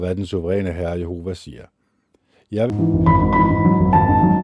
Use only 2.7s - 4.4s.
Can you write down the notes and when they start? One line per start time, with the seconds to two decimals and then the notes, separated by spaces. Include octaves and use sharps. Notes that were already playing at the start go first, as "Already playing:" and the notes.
Already playing: G#2
2.79 E3
2.93 G#1
3.06 G#1 B5
3.21 G#2
3.33 E3 B5
3.50 G#2
3.65 F#3
3.79 G#1
3.93 G#1 A5
4.08 G#2
4.23 F#3